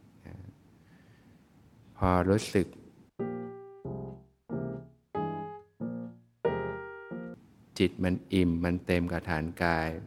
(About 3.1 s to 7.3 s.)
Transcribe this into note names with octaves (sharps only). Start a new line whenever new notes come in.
A#2 F3 A#3 G4
C2 C3 F3 G#3
C#2 C3 E3 A#3
G2 E3 G#3 G#4
A#2 F3 A#3
E2 C3 F3 G#3 G4 A#4
F3 A#3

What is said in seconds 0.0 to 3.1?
นะพอรู้สึก